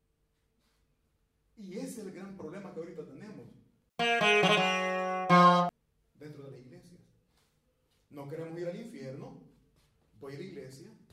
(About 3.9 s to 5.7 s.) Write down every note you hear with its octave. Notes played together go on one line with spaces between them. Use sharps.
A#3
G#3
F#3
G#3
F#3
F3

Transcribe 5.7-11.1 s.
dentro de la iglesia. No queremos ir al infierno, voy a la iglesia,